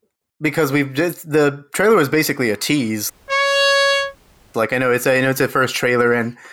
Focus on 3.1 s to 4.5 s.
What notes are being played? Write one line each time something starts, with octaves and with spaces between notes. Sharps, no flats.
C#5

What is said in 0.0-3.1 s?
because we've just the trailer was basically a tease.